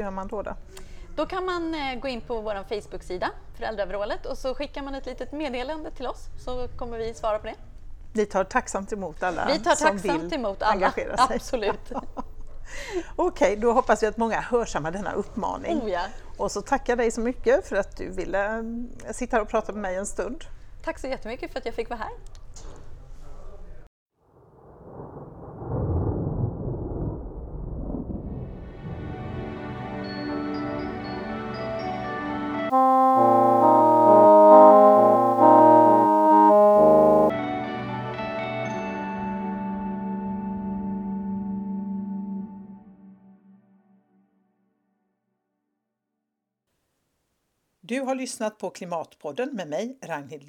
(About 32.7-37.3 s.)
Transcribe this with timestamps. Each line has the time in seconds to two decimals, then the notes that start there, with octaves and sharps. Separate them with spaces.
32.72 C4
33.16 A#2
33.62 D#4
34.06 G#3
34.50 C4
34.96 A#2
35.40 D#4
35.85 G#3
36.30 G#3
36.75 D#2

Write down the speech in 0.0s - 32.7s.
gör man då? Då, då kan man eh, gå in på vår Facebook-sida, Föräldravrålet, och så skickar man ett litet meddelande till oss så kommer vi svara på det. Ni tar tacksamt emot alla vi tar som tacksamt vill emot alla. engagera sig? Absolut. Okej, då hoppas vi att många hörsammar denna uppmaning. Oh ja. Och så tackar jag dig så mycket för att du ville eh, sitta här och prata med mig en stund. Tack så jättemycket för att jag fick vara här.